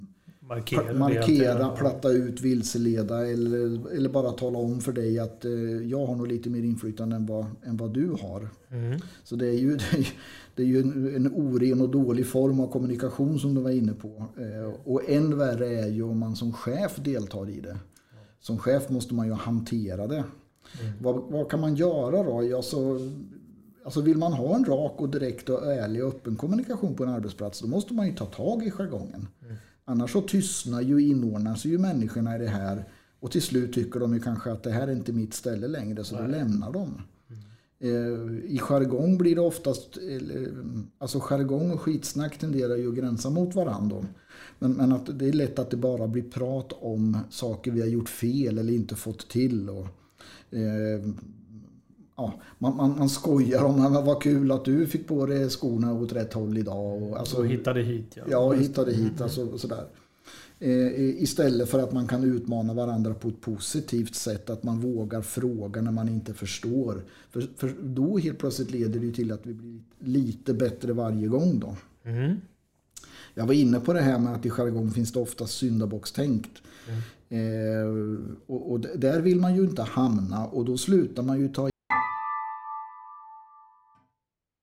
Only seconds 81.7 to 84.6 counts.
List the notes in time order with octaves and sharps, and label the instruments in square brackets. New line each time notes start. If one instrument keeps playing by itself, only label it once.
[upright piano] A5 B5 D6 D#6 A6 B6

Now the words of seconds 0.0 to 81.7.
Markera, markera platta ut, vilseleda eller, eller bara tala om för dig att eh, jag har nog lite mer inflytande än vad, än vad du har. Mm. Så det är ju, det är, ju en, en oren och dålig form av kommunikation som du var inne på. Eh, och än värre är ju om man som chef deltar i det. Som chef måste man ju hantera det. Mm. Vad, vad, kan man göra då? Alltså, alltså vill man ha en rak och direkt och ärlig och öppen kommunikation på en arbetsplats då måste man ju ta tag i jargongen. Mm. Annars så tystnar ju inordnas ju människorna i det här och till slut tycker de ju kanske att det här är inte mitt ställe längre så Nej. då lämnar de. Mm. I jargong blir det oftast, alltså jargong och skitsnack tenderar ju att gränsa mot varandra. Men, men att det är lätt att det bara blir prat om saker vi har gjort fel eller inte fått till. Och, eh, ja, man, man, man skojar om att vad kul att du fick på dig skorna åt rätt håll idag. Och, alltså, och hittade hit. Ja, ja hittade hit. Alltså, sådär. Eh, istället för att man kan utmana varandra på ett positivt sätt. Att man vågar fråga när man inte förstår. För, för då helt plötsligt leder det till att vi blir lite bättre varje gång. då. Mm. Jag var inne på det här med att i jargong finns det ofta syndabockstänkt. Mm. Eh, och, och, där vill man ju inte hamna och då slutar man ju ta